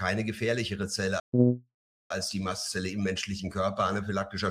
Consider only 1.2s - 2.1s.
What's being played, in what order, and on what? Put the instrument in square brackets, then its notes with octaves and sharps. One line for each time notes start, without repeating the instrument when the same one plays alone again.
[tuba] B2